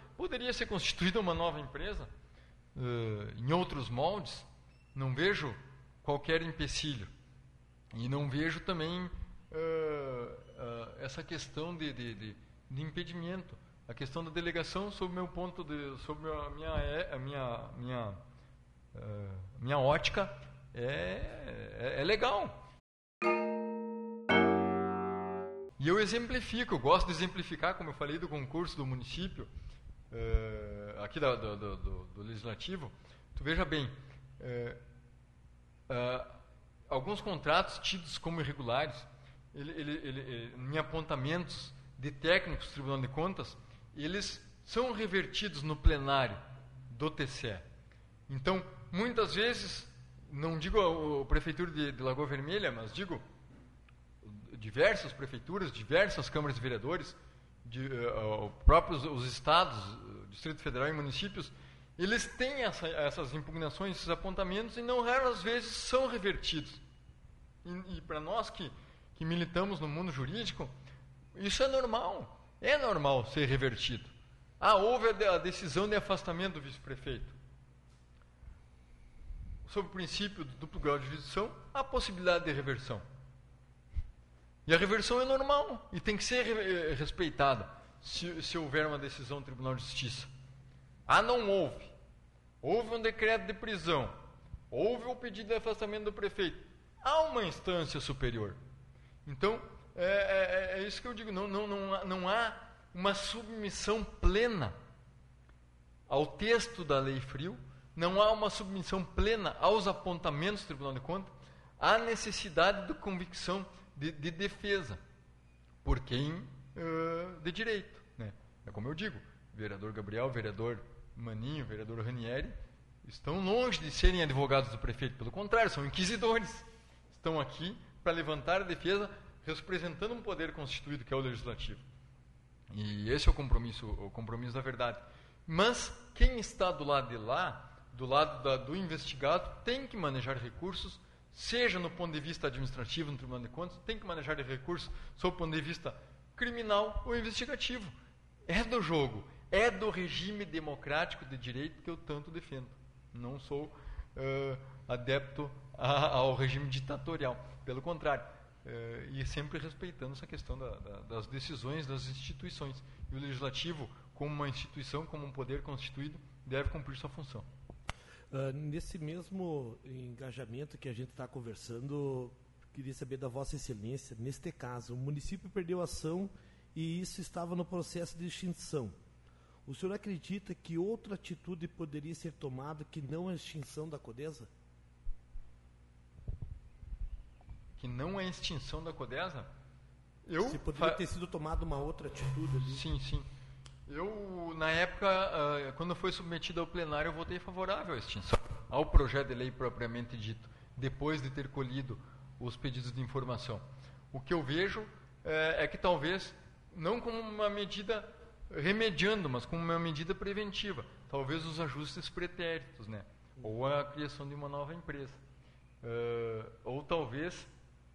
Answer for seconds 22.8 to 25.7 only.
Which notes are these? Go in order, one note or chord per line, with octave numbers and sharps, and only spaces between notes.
A3 F4 A#4 D#5 G#5 A#5
F#2 A#3 E4 G4 A#4 F#5 A#5 D6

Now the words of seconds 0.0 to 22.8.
poderia ser constituída uma nova empresa uh, em outros moldes. Não vejo qualquer empecilho e não vejo também uh, essa questão de, de, de, de, impedimento, a questão da delegação, sob meu ponto de, sob a minha, a minha, minha, minha ótica, é, é, é legal.